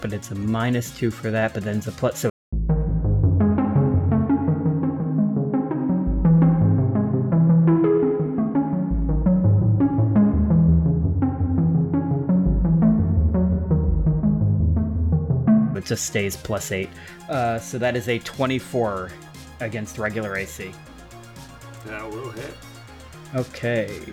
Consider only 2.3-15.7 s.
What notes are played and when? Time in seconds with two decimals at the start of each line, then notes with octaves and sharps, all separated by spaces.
2.52 A1
2.69 D#3
2.88 A1
3.05 G#2
3.24 F#2
3.40 G#3
3.58 C4
3.76 C#3
3.94 F#2
4.12 A3
4.29 C#4
4.48 D#3
4.66 D#3
4.83 C4
5.00 D#3
5.18 G#3
5.36 C#3
5.54 C4
5.71 D#4
5.89 F#3
6.06 G#1
6.25 E3
6.42 C4
6.61 G#2
6.78 C3
6.95 G#3
7.13 C3
7.32 E3
7.49 E3
7.67 E4
7.84 G#4
8.03 C4
8.19 D#3
8.38 A3
8.55 C#4
8.73 F#3
8.90 A1
9.09 D#3
9.26 F#3
9.44 G#2
9.62 A2
9.80 C#4
9.98 A2
10.16 G#3
10.33 D#2
10.50 E3
10.68 D#2
10.86 C#3
11.04 F#2
11.22 C4
11.40 F#2
11.58 E3
11.75 C#3
11.94 C#4
12.11 C#3
12.29 F#3
12.46 G#1
12.65 E3
12.82 A3
12.99 F#2
13.17 D#2
13.34 F#3
13.52 D#2
13.71 D#3
13.88 G#1
14.06 D#3
14.23 G#3
14.41 G#2
14.59 E2
14.76 A3
14.95 E2
15.12 D#3
15.30 C3
15.47 A3